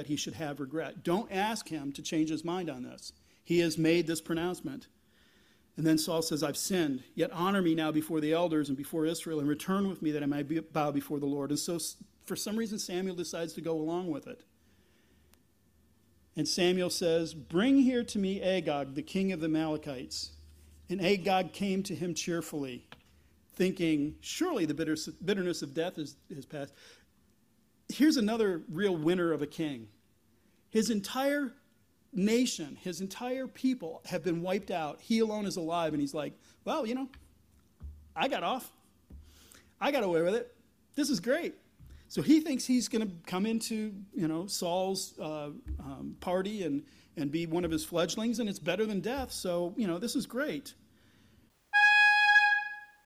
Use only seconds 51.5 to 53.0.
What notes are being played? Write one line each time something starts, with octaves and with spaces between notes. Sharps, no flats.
G#5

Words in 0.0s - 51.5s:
that he should have regret. Don't ask him to change his mind on this. He has made this pronouncement. And then Saul says, I've sinned, yet honor me now before the elders and before Israel, and return with me that I may bow before the Lord. And so, for some reason, Samuel decides to go along with it. And Samuel says, Bring here to me Agag, the king of the Amalekites. And Agag came to him cheerfully, thinking, Surely the bitterness of death is, is past. Here's another real winner of a king. His entire nation, his entire people have been wiped out. He alone is alive, and he's like, well, you know, I got off. I got away with it. This is great. So he thinks he's going to come into, you know, Saul's uh, um, party and, and be one of his fledglings, and it's better than death. So, you know, this is great.